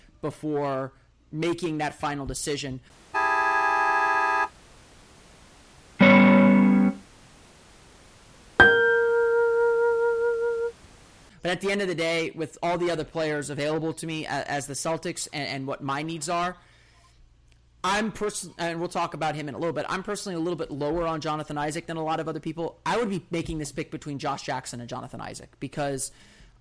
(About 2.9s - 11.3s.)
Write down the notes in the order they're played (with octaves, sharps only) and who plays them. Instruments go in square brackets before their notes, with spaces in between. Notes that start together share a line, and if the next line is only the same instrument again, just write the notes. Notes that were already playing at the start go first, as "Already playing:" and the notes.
[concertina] E4 G4 G#4 G#5 A5
[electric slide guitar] G3 B3 C#4 C#5
[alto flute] A#4 [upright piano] G6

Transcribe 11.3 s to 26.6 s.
But at the end of the day, with all the other players available to me as, the Celtics and, and, what my needs are, I'm person, and we'll talk about him in a little bit. I'm personally a little bit lower on Jonathan Isaac than a lot of other people. I would be making this pick between Josh Jackson and Jonathan Isaac because